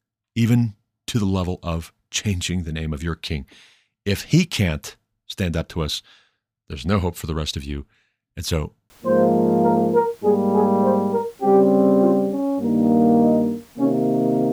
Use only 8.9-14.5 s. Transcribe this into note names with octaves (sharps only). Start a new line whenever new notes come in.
G#2 F3 A#3 C5
A#4
A#4
G#2 G3 A#3 G#4
G#4
C5
A#4
C#3 G3 C4 G4
F4
C#4
G2 D#3 A#3
D#4
C3 D#3 A#3 C#4